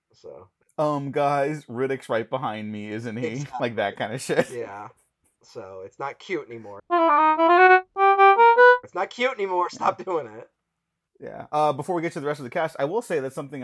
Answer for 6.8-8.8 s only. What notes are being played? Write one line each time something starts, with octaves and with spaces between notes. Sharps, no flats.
F4
E4
D4
D#4
E4
F4
F#4
F#4
G4
G4
A#4
B4